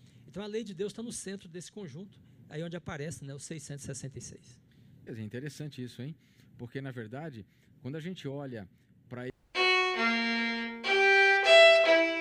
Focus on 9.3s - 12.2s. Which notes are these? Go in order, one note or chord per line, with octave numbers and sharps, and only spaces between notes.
F#4
A#3
G4
E5
E4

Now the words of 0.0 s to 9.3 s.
Então a lei de Deus está no centro desse conjunto, aí onde aparece né, o 666. É interessante isso, hein? Porque, na verdade, quando a gente olha para